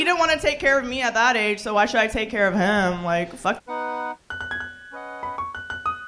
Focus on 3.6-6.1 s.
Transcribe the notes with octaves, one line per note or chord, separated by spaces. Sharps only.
B3 D#4 B4 F#5
F#6
F#6
G#6
F#6
C#4 B4 D#5 F#5
B5
C#6
F#6
F#6
D#6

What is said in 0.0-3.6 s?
didn't want to take care of me at that age, so why should I take care of him? Like, fuck